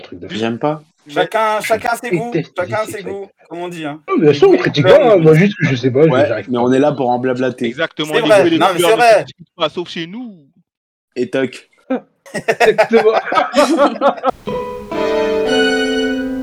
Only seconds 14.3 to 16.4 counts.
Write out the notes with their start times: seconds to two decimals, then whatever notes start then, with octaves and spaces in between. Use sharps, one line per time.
14.47 G#3 B4
14.92 G3 A3 D4 E4 A4 D#5
15.46 B3 C4 D#5 F#5 F#6